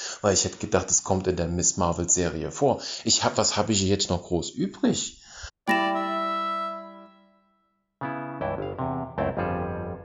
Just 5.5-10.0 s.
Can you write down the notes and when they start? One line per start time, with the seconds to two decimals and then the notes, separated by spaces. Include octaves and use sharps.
5.68 G3 E4 D5 G5 A#6 E7
5.95 E5
8.01 C#3 B3 E4
8.41 C#2 G2 E3 E4 G5
8.58 G1 F5
8.79 E2 C3
9.18 C#2 F#2 A3 C4 E4 G5
9.37 G1 F2 F3 G3 G#4 A4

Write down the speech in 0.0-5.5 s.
weil ich hätte gedacht, es kommt in der Miss Marvel Serie vor. Ich hab, was habe ich jetzt noch groß übrig?